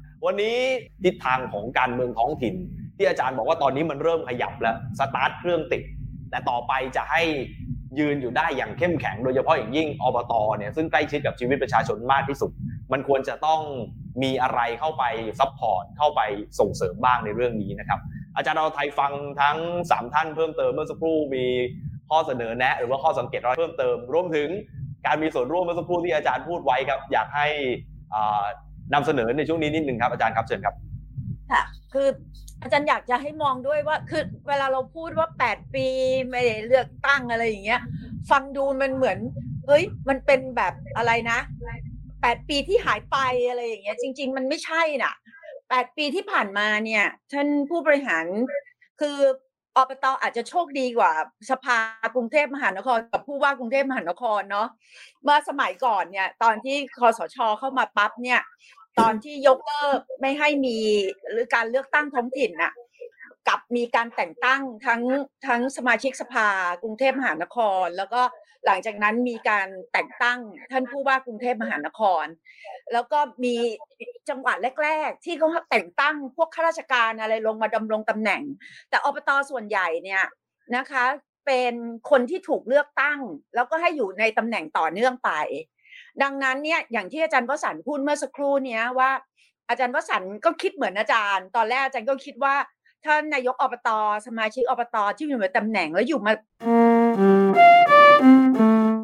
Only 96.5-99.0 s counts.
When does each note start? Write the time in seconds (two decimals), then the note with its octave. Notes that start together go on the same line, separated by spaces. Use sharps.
96.64 A#3
97.18 G3
97.56 F5
97.89 D5
98.22 C4
98.55 A3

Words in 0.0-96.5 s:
วันนี้ทิศทางของการเมืองท้องถิ่นที่อาจารย์บอกว่าตอนนี้มันเริ่มขยับแล้วสตาร์ทเครื่องติดแต่ต่อไปจะให้ยืนอยู่ได้อย่างเข้มแข็งโดยเฉพาะอย่างยิ่งอบตเนี่ยซึ่งใกล้ชิดกับชีวิตประชาชนมากที่สุดมันควรจะต้องมีอะไรเข้าไป support เข้าไป ส่งเสริมบ้างในเรื่องนี้นะครับอาจารย์อรทัยฟังทั้ง 3 ท่านเพิ่มเติมเมื่อสักครู่มี ข้อเสนอแนะ หรือว่าข้อสังเกตอะไรเพิ่มเติมรวมถึงการมีส่วนร่วมเมื่อสักครู่ที่อาจารย์พูดไว้ครับ อยากให้อ่านำเสนอในช่วงนี้นิดนึงครับอาจารย์ครับเชิญครับค่ะคือ อาจารย์อยากจะให้มองด้วยว่าคือเวลาเราพูดว่า 8 ปี ไม่ได้เลือกตั้งอะไรอย่างเงี้ยฟังดูมันเหมือนเฮ้ยมันเป็นแบบอะไรนะ 8 ปีที่หายไป อะไรอย่างเงี้ย จริง ๆ มันไม่ใช่น่ะแปดปีที่ผ่านมาเนี่ยท่านผู้บริหารคืออบตอาจจะโชคดีกว่าสภากรุงเทพมหานครกับผู้ว่ากรุงเทพมหานครเนาะเมื่อสมัยก่อนเนี่ย ตอนที่คอสชเข้ามาปั๊บเนี่ยตอนที่ยกเลิกไม่ให้มีหรือการเลือกตั้งท้องถิ่นน่ะกับมีการแต่งตั้งทั้งทั้งสมาชิกสภากรุงเทพมหานคร แล้วก็หลังจากนั้นมีการแต่งตั้งท่านผู้ว่ากรุงเทพมหานครแล้วก็มีจังหวัดแรก ๆ ที่เขาแต่งตั้งพวกข้าราชการอะไรลงมาดำรงตำแหน่งแต่อบตส่วนใหญ่เนี่ยนะคะเป็นคนที่ถูกเลือกตั้งแล้วก็ให้อยู่ในตำแหน่งต่อเนื่องไปดังนั้นเนี่ยอย่างที่อาจารย์วสันพูดเมื่อสักครู่เนี้ยว่าอาจารย์วสันก็คิดเหมือนอาจารย์ ตอนแรกอาจารย์ก็คิดว่าท่านนายกอบตสมาชิกอบตที่อยู่ในตำแหน่งแล้วอยู่มา